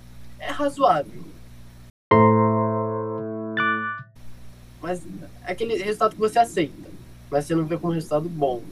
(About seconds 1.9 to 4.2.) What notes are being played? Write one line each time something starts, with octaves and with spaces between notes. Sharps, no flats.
A2 C5 A#5 C6
D6 F#6 A6